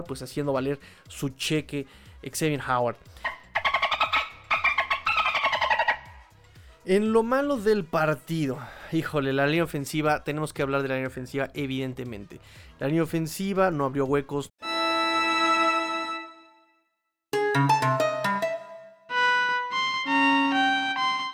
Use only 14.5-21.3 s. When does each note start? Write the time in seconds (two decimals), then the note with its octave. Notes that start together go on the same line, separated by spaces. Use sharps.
14.65 E4 E5 A5 E6
17.33 G#4
17.54 C#3
17.69 A5
17.82 C3
18.00 D#5
18.24 G3
18.42 E5
19.12 B4
19.73 C6
20.06 C#4 A#5
20.54 G5
20.98 C6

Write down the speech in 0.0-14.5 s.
pues haciendo valer su cheque Xavier Howard. En lo malo del partido, híjole, la línea ofensiva, tenemos que hablar de la línea ofensiva evidentemente. La línea ofensiva no abrió huecos,